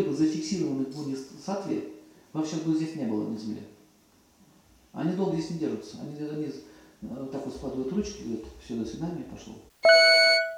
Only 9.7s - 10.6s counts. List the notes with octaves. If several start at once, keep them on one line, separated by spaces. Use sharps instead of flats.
E5 F#6 C#7